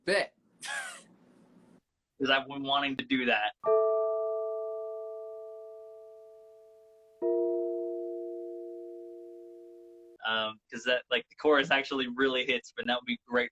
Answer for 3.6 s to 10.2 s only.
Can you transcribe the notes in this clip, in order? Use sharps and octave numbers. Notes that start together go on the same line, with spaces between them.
A4 E5 A5 D6
F4 A#4 E5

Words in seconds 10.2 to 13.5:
Um, because that like the chorus actually really hits, but that would be great